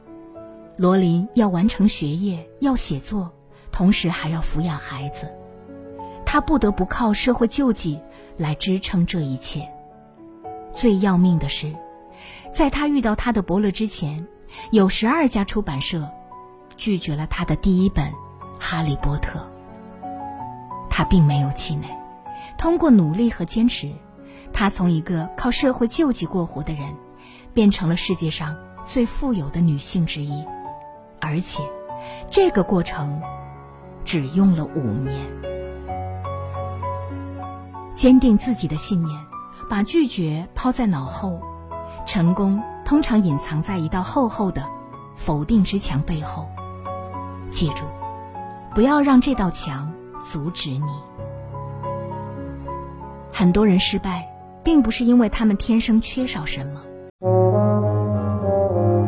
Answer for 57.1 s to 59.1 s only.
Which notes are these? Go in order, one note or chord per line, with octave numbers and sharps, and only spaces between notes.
A2 F#3
G#3
G#2 G#3
G2
F#2 G3
G#2 F3